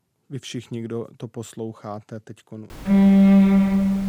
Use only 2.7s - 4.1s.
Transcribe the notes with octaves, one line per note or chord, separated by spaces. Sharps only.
G3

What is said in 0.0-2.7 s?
Vy všichni, kdo to posloucháte teď